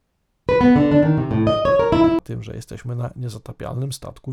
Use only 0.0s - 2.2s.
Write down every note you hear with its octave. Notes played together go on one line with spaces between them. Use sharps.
B4
B3
D3
D4
D#3
C3
A2
D#5
C#5
A#4
E4
E4